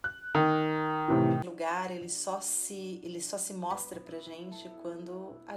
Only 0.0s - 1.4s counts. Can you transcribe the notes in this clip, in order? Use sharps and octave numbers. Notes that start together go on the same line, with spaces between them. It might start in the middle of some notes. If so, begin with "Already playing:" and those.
F#6
D#3
A2 C3 E3